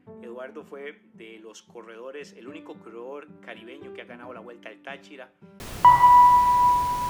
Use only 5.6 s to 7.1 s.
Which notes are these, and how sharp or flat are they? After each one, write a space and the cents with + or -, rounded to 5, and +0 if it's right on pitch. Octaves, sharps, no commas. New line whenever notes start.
B5 -10